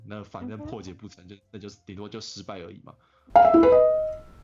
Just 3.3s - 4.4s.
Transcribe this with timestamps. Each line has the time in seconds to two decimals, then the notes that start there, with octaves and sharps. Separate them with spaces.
3.36 F5
3.45 E5
3.54 E4
3.63 B4
3.72 D#5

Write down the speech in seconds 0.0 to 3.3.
那反正破解不成就那就是顶多就失败而已嘛。